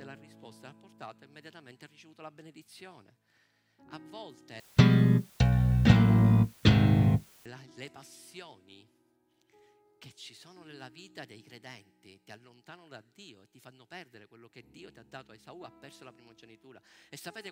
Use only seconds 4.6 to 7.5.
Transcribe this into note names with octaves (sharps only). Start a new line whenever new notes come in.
B2 F3 G3 G#3
B1
A1 A2 F#3 A#3
D#1 G#2 C3 D#3